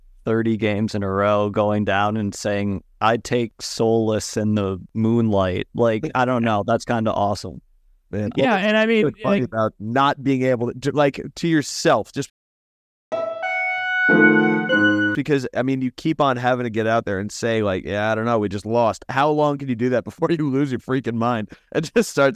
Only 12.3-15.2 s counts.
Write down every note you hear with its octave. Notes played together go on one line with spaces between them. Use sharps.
E5
F#5
D#3 F3 A3
G#2 C5 F#6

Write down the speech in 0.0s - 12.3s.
thirty games in a row going down and saying, "I take solace in the moonlight." Like I don't know, that's kind of awesome. Man, Yeah, and I mean, like- about not being able to, like, to yourself, just